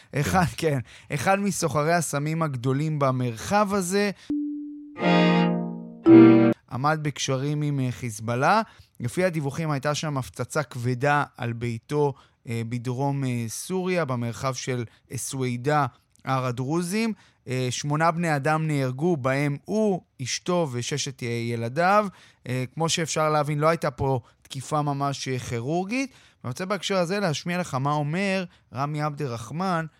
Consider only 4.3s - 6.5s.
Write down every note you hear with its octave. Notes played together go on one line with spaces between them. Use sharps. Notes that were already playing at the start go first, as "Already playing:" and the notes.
Already playing: D4
F3 A#3 D#4 G#4
B2 G3 A#3 E4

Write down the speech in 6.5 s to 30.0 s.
עמד בקשרים עם אה, חיזבאללה. לפי הדיווחים הייתה שם הפצצה כבדה על ביתו אה, בדרום סוריה, במרחב של סווידה. הר הדרוזים. שמונה בני אדם נהרגו, בהם הוא, אשתו וששת ילדיו. כמו שאפשר להבין, לא הייתה פה תקיפה ממש כירורגית. ואני רוצה בהקשר הזה להשמיע לך מה אומר רמי עבד רחמן,